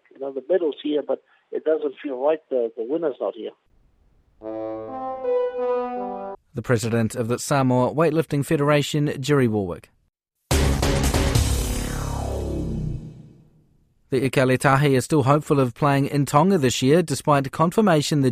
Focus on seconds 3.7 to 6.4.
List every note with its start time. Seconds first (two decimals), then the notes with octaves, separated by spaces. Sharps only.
4.42 A2
4.88 C4
5.24 B4
5.58 B3
5.97 G3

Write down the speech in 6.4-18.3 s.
The president of the Samoa Weightlifting Federation, Jerry Wallwork. The Ikale Tahi is still hopeful of playing in Tonga this year, despite confirmation the